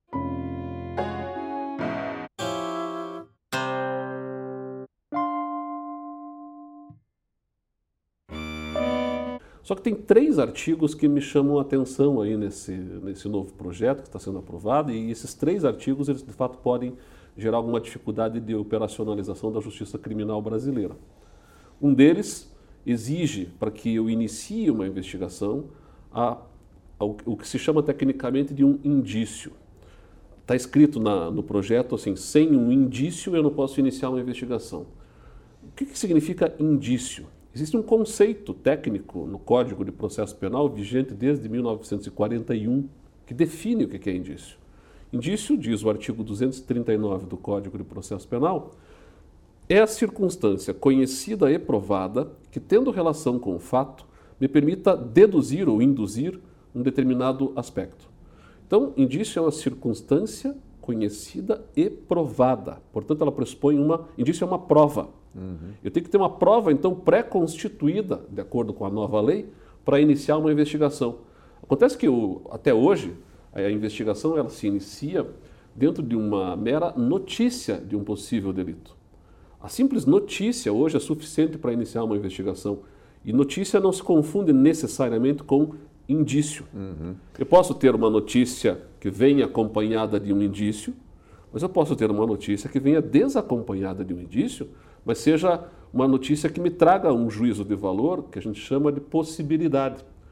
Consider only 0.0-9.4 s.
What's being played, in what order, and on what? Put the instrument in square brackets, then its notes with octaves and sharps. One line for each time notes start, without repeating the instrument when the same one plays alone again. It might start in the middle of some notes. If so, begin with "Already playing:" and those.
[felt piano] F1 C#4 B5 [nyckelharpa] F4
[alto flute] G#3 [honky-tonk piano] F#4 G#4 C#5
[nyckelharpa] C#4 [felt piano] E4 [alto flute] G#5
[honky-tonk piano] E2 G#2 B2 [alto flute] E5
[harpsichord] F3 C#4 G4 [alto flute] E4
[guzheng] C3 G3 C5
[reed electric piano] D4 F5 C6
[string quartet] D#2 D6
[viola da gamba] B3 [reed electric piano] D5 [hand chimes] D#5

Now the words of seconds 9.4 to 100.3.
Só que tem três artigos que me chamam a atenção aí nesse, nesse novo projeto que está sendo aprovado, e esses três artigos, eles de fato podem gerar alguma dificuldade de operacionalização da justiça criminal brasileira. Um deles exige, para que eu inicie uma investigação, a o que se chama tecnicamente de um indício. Está escrito na, no projeto assim: sem um indício eu não posso iniciar uma investigação. O que, que significa indício? Existe um conceito técnico no Código de Processo Penal vigente desde 1941 que define o que é indício. Indício, diz o artigo 239 do Código de Processo Penal, é a circunstância conhecida e provada que, tendo relação com o fato, me permita deduzir ou induzir um determinado aspecto. Então, indício é uma circunstância conhecida e provada. Portanto, ela pressupõe uma. Indício é uma prova. Uhum. Eu tenho que ter uma prova, então, pré-constituída, de acordo com a nova lei, para iniciar uma investigação. Acontece que, o, até hoje, a investigação ela se inicia dentro de uma mera notícia de um possível delito. A simples notícia hoje é suficiente para iniciar uma investigação. E notícia não se confunde necessariamente com indício. Uhum. Eu posso ter uma notícia que venha acompanhada de um indício, mas eu posso ter uma notícia que venha desacompanhada de um indício, mas seja uma notícia que me traga um juízo de valor que a gente chama de possibilidade,